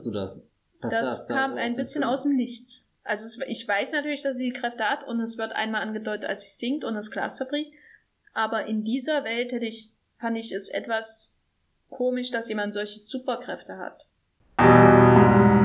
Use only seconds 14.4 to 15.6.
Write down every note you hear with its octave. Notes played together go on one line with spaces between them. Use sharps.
E2 B2 G3
G#2 G3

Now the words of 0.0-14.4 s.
du das? das, das kam so ein bisschen aus dem Nichts. Also es, ich weiß natürlich, dass sie die Kräfte hat und es wird einmal angedeutet, als sie singt und das Glas zerbricht. Aber in dieser Welt hätte ich, fand ich es etwas komisch, dass jemand solche Superkräfte hat.